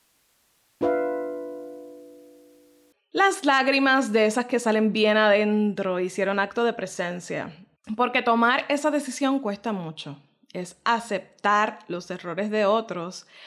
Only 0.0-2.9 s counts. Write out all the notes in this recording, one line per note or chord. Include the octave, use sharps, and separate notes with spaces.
D4 F4 B4 E5 F5